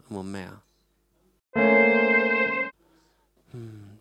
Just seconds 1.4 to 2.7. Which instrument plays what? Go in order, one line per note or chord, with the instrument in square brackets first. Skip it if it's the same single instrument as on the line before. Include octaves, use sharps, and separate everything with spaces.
[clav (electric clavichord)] A3 A#3 C#4 [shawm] C5